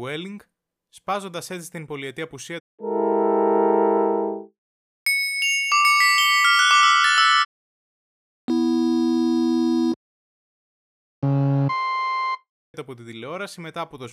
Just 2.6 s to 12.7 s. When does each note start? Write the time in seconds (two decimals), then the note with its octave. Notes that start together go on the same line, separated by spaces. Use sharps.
2.82 G#3 E4 G4 A4 A#4
5.06 C#7
5.42 F7
5.72 D6
5.85 C#7
6.00 B6
6.18 G7
6.45 F6
6.59 F#6
6.71 D6
6.83 E6
7.04 A6
7.18 E6
8.48 B3 E4
11.23 C#3
11.69 C6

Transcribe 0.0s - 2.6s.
Welling, σπάζοντας έτσι την πολιετή απουσία